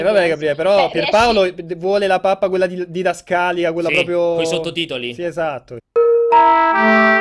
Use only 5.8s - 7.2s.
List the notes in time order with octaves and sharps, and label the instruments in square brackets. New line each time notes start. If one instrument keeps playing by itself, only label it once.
[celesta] A#4
[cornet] E4 [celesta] A#5
[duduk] A3 [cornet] G4